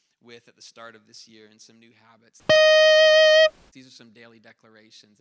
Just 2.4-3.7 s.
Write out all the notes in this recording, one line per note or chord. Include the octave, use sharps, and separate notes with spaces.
D#5